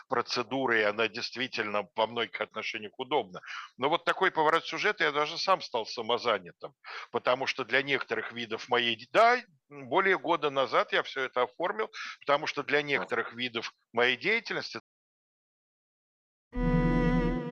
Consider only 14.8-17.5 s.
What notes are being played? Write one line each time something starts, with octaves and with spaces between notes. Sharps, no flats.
D#1 D3 E3 F3 B3